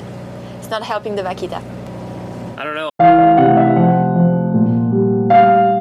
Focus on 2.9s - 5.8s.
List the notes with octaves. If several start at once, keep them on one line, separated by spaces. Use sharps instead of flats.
E3 F5
F5
C3 F#5
E5
F3 F#5
F3
A#2
G3
G3 F5